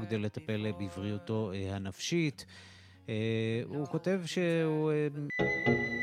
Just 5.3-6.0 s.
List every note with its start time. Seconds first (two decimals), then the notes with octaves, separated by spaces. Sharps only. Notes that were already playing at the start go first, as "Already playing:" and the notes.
Already playing: B6
5.39 C#3 E3
5.66 A#2 C#3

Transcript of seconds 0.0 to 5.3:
כדי לטפל בבריאותו אה, הנפשית. אה, הוא כותב שהוא אה,